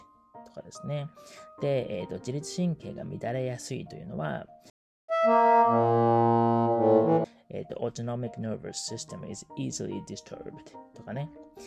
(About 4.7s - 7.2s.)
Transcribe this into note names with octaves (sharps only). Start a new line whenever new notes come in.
E5
A#3
A#2
A2
E3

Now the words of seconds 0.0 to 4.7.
とかですね。で、えーと、自律神経が乱れやすいというのは、